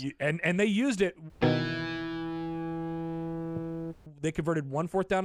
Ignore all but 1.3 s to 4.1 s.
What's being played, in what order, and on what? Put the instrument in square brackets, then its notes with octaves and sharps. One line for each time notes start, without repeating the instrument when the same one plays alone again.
[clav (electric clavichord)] B2 D#3 [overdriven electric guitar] E3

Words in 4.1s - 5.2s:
They converted one fourth down